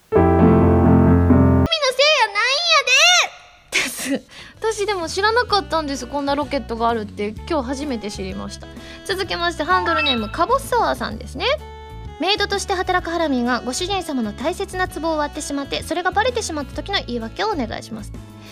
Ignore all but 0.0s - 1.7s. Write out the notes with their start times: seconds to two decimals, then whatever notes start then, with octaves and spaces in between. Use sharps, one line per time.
0.12 A4
0.15 F2 E4 G4
0.39 C3 F3 A3
0.61 F2
0.84 C3 F3 A3
1.07 F2
1.30 C3 G3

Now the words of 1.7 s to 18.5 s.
せいやないんやでです。私でも知らなかったんです。こんなロケットがあるって。今日初めて知りました。続きましてハンドルネームカボッサワーさんですね。メイドとして働くハラミーがご主人様の大切な壺を割ってしまってそれがバレてしまった時の言い訳をお願いします。